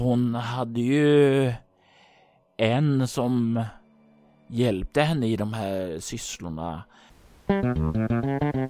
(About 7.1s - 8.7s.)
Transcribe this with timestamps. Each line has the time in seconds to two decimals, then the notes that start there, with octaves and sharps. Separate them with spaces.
7.49 G3
7.63 B2
7.76 D#2
7.95 A2
8.10 A#2
8.23 C#3
8.41 D3
8.54 C3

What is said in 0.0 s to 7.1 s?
hon hade ju en som hjälpte henne i de här sysslorna